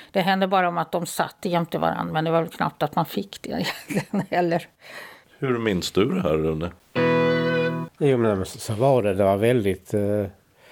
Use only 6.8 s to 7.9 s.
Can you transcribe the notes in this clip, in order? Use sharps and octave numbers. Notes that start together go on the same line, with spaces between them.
B2 E3 B4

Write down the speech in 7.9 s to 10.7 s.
Jo men så var det. Det var väldigt uh,